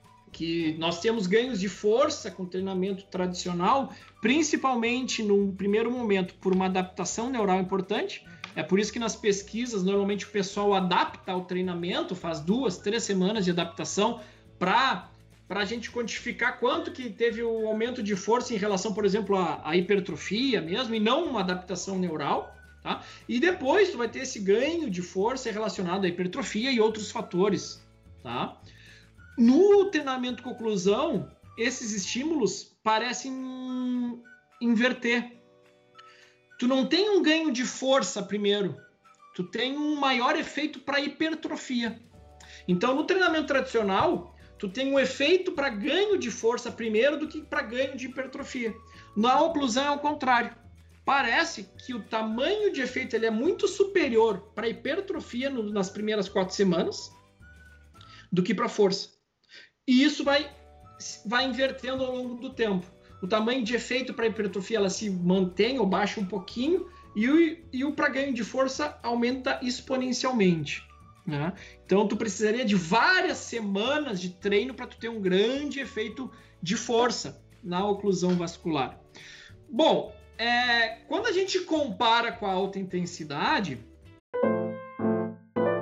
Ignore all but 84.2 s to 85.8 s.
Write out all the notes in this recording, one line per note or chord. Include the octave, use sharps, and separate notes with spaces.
B4
A2 F3 A3 C5
A2 F3 A3
A2 F3 A3 B4
D5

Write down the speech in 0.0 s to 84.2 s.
que nós temos ganhos de força com treinamento tradicional, principalmente num primeiro momento por uma adaptação neural importante. É por isso que nas pesquisas normalmente o pessoal adapta ao treinamento, faz duas, três semanas de adaptação para para a gente quantificar quanto que teve o aumento de força em relação, por exemplo, à, à hipertrofia mesmo, e não uma adaptação neural. Tá? E depois tu vai ter esse ganho de força relacionado à hipertrofia e outros fatores. Tá? No treinamento conclusão, esses estímulos parecem inverter. Tu não tem um ganho de força primeiro, tu tem um maior efeito para hipertrofia. Então, no treinamento tradicional, tu tem um efeito para ganho de força primeiro do que para ganho de hipertrofia. Na oclusão é o contrário. Parece que o tamanho de efeito ele é muito superior para hipertrofia no, nas primeiras quatro semanas do que para força. E isso vai, vai invertendo ao longo do tempo. O tamanho de efeito para hipertrofia ela se mantém ou baixa um pouquinho e o, e o para ganho de força aumenta exponencialmente. Né? Então tu precisaria de várias semanas de treino para tu ter um grande efeito de força na oclusão vascular. Bom, é, quando a gente compara com a alta intensidade,